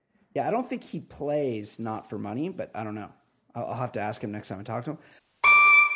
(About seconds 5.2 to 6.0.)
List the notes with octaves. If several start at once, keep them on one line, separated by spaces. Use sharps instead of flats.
D6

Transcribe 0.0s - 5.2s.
Yeah, I don't think he plays not for money, but I don't know. I'll, I'll have to ask him next time I talk to him.